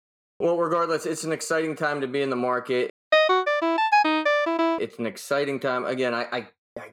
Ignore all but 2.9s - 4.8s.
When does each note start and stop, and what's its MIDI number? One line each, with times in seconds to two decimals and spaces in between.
3.12 3.27 75
3.29 3.41 66
3.47 3.60 74
3.61 3.76 64
3.78 3.87 81
3.92 4.03 80
4.04 4.20 63
4.26 4.46 74
4.46 4.54 64
4.59 4.76 64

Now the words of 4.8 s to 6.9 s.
It's an exciting time. Again, I, I